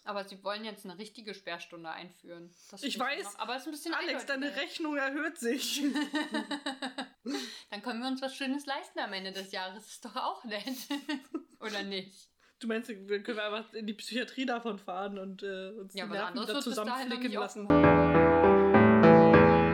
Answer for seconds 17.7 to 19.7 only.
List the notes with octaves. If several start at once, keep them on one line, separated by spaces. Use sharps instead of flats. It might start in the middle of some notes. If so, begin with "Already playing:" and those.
Already playing: E2 D4
E2
E3
G3
A2
E3
E2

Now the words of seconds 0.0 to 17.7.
Aber sie wollen jetzt eine richtige Sperrstunde einführen. Das Ich weiß. Noch, aber es ist ein bisschen Alex, deine eindeutiger. Rechnung erhöht sich. Dann können wir uns was Schönes leisten am Ende des Jahres. Ist doch auch nett. Oder nicht? Du meinst, wir können einfach in die Psychiatrie davon fahren und äh, uns Ja, die Nerven noch zusammenflicken lassen.